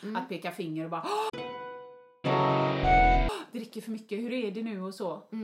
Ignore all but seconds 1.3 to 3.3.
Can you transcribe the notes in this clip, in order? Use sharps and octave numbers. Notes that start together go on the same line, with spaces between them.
B4 F#5
C#3 E3 F#3 A4 A#4 D#5
E1 F#5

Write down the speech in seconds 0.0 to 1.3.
att peka finger och bara